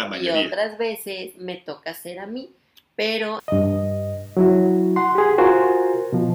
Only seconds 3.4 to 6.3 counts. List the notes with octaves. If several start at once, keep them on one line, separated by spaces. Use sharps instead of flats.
G2 D#5
F#3 E4 F#4
F#5 C6
G4 G#4
F4 F#4 A#4 C5 G#5
B2 F3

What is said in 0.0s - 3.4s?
La y otras veces me toca ser a mí. Pero